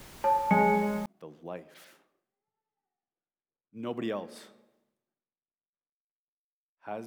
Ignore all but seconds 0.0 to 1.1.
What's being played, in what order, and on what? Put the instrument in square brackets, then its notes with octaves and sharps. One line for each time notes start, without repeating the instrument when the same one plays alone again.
[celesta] C#5 A5
[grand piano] G#3 [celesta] C#7